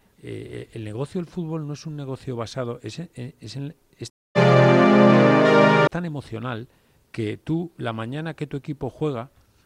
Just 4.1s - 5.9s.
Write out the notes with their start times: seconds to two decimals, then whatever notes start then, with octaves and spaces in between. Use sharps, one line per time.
4.35 C3 F3 G#3 D5
5.08 C3 D#3 G#3
5.44 A#4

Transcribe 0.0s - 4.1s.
eh, el negocio del fútbol no es un negocio basado, es, en- es, en- es